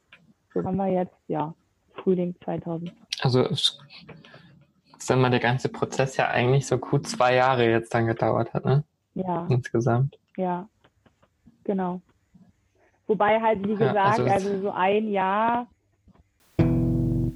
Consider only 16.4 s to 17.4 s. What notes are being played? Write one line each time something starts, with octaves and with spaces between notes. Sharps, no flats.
G1 B2 E3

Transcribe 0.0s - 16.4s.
So haben wir jetzt, ja, Frühling 2000. Also sagen wir, der ganze Prozess ja eigentlich so gut zwei Jahre jetzt dann gedauert hat, ne? Ja. Insgesamt. Ja, genau. Wobei halt, wie gesagt, ja, also, also, so ein Jahr